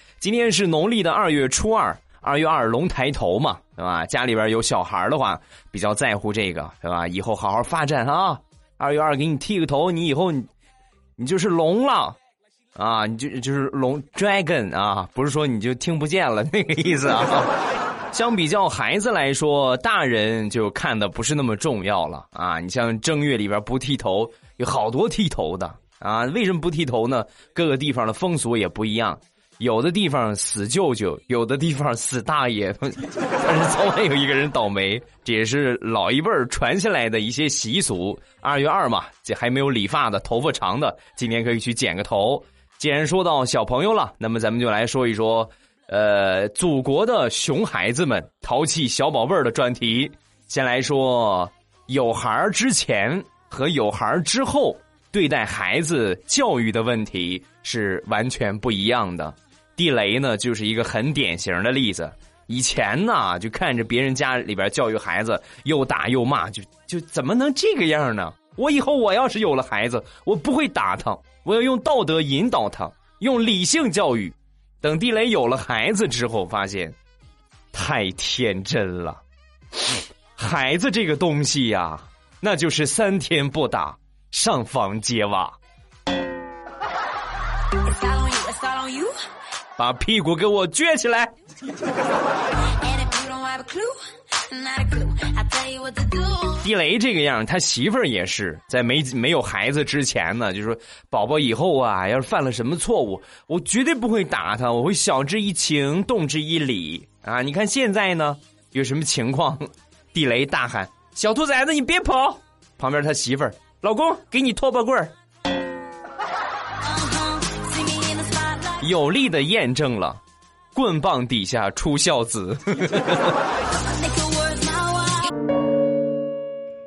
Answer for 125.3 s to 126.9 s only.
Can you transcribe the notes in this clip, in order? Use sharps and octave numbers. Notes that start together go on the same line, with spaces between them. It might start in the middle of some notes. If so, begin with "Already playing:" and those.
Already playing: D3 A#3 D4
C#5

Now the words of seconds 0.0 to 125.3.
今天是农历的二月初二，二月二龙抬头嘛，对吧？家里边有小孩的话，比较在乎这个，对吧？以后好好发展啊！二月二给你剃个头，你以后你你就是龙了啊！你就就是龙 dragon 啊，不是说你就听不见了那个意思啊。相比较孩子来说，大人就看的不是那么重要了啊！你像正月里边不剃头，有好多剃头的啊！为什么不剃头呢？各个地方的风俗也不一样，有的地方死舅舅，有的地方死大爷， 但是早晚有一个人倒霉，这也是老一辈儿传下来的一些习俗。二月二嘛，这还没有理发的、头发长的，今天可以去剪个头。既然说到小朋友了，那么咱们就来说一说。呃，祖国的熊孩子们，淘气小宝贝儿的专题。先来说，有孩儿之前和有孩儿之后对待孩子教育的问题是完全不一样的。地雷呢，就是一个很典型的例子。以前呢，就看着别人家里边教育孩子又打又骂，就就怎么能这个样呢？我以后我要是有了孩子，我不会打他，我要用道德引导他，用理性教育。等地雷有了孩子之后，发现太天真了。孩子这个东西呀，那就是三天不打，上房揭瓦，把屁股给我撅起来。地雷这个样，他媳妇儿也是在没没有孩子之前呢，就说宝宝以后啊，要是犯了什么错误，我绝对不会打他，我会晓之以情，动之以理啊。你看现在呢，有什么情况？地雷大喊：“小兔崽子，你别跑！”旁边他媳妇儿：“老公，给你拖把棍儿。”有力的验证了，棍棒底下出孝子。